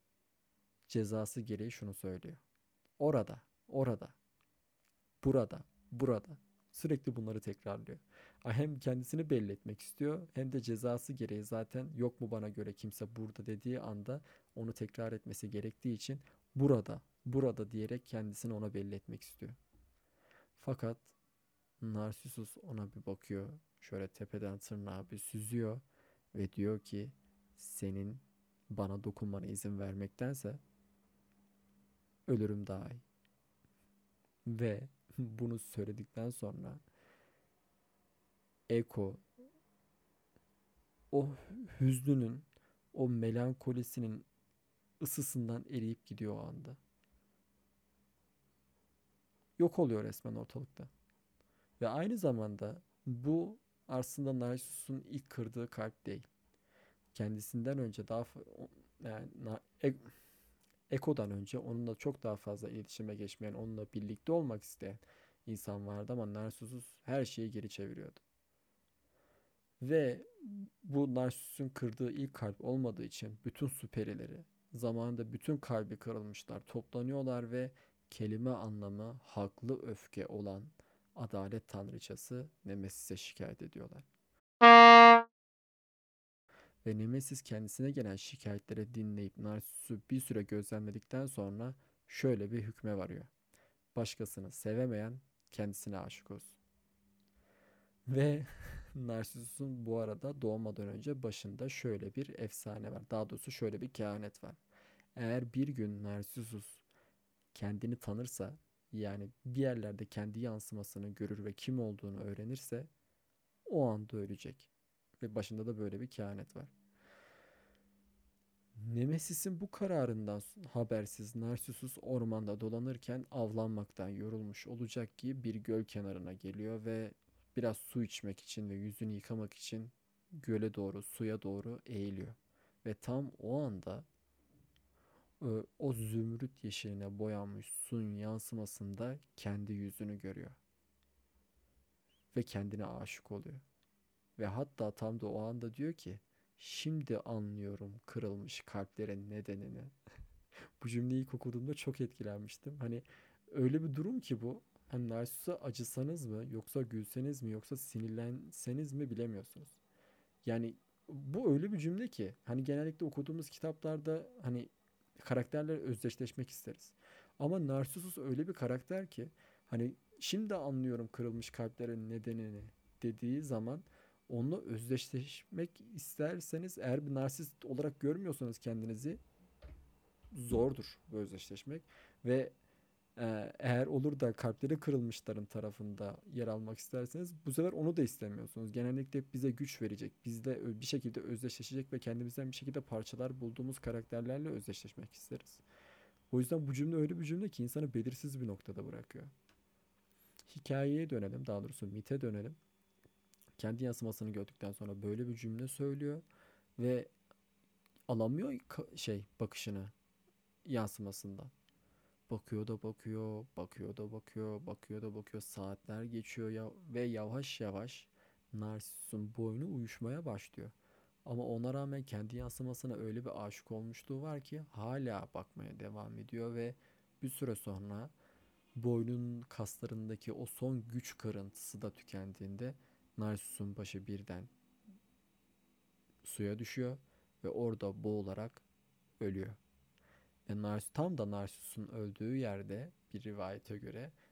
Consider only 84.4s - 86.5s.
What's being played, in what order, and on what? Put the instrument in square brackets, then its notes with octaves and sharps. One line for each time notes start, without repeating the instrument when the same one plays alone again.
[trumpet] A#3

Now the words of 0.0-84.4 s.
cezası gereği şunu söylüyor. Orada, orada, burada, burada. Sürekli bunları tekrarlıyor. Hem kendisini belli etmek istiyor hem de cezası gereği zaten yok mu bana göre kimse burada dediği anda onu tekrar etmesi gerektiği için burada, burada diyerek kendisini ona belli etmek istiyor. Fakat Narsisus ona bir bakıyor. Şöyle tepeden tırnağa bir süzüyor ve diyor ki senin bana dokunmana izin vermektense ölürüm daha iyi. Ve bunu söyledikten sonra Eko o hüznünün, o melankolisinin ısısından eriyip gidiyor o anda. Yok oluyor resmen ortalıkta. Ve aynı zamanda bu aslında Narcissus'un ilk kırdığı kalp değil. Kendisinden önce daha yani Eko'dan önce onunla çok daha fazla iletişime geçmeyen, onunla birlikte olmak isteyen insan vardı ama Narsussus her şeyi geri çeviriyordu. Ve bu Narsus'un kırdığı ilk kalp olmadığı için bütün süperileri zamanında bütün kalbi kırılmışlar, toplanıyorlar ve kelime anlamı haklı öfke olan adalet tanrıçası Nemesis'e şikayet ediyorlar.